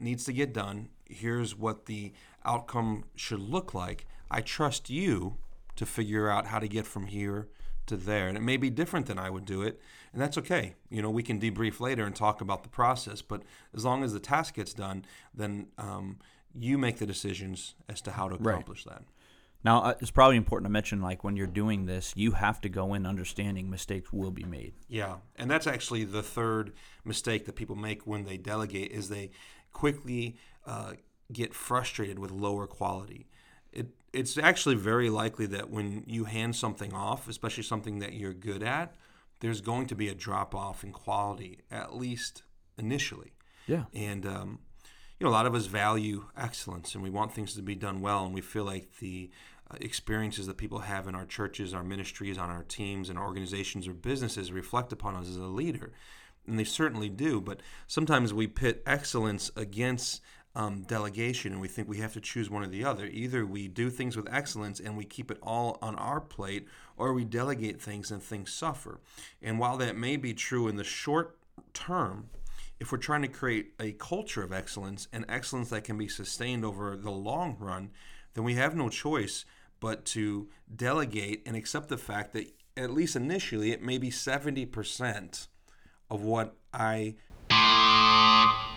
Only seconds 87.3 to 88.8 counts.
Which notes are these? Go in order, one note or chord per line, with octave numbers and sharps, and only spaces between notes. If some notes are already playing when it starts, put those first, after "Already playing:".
A2 C6 D6 D#6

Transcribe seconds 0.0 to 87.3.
needs to get done, here's what the outcome should look like. I trust you to figure out how to get from here to there. And it may be different than I would do it, and that's okay. You know, we can debrief later and talk about the process, but as long as the task gets done, then um, you make the decisions as to how to accomplish right. that. Now, uh, it's probably important to mention, like when you're doing this, you have to go in understanding mistakes will be made. Yeah, and that's actually the third mistake that people make when they delegate is they quickly uh, get frustrated with lower quality. It, it's actually very likely that when you hand something off, especially something that you're good at, there's going to be a drop off in quality, at least initially. Yeah. And um, you know, a lot of us value excellence and we want things to be done well, and we feel like the uh, experiences that people have in our churches, our ministries, on our teams, and organizations or businesses reflect upon us as a leader. And they certainly do, but sometimes we pit excellence against um, delegation and we think we have to choose one or the other. Either we do things with excellence and we keep it all on our plate, or we delegate things and things suffer. And while that may be true in the short term, if we're trying to create a culture of excellence and excellence that can be sustained over the long run, then we have no choice but to delegate and accept the fact that, at least initially, it may be 70% of what I